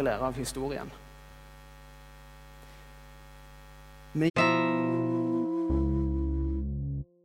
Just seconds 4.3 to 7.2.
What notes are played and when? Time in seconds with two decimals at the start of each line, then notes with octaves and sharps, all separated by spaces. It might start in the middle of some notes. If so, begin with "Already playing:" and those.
4.36 B2 F3 E4 E5 A#5
5.70 C#2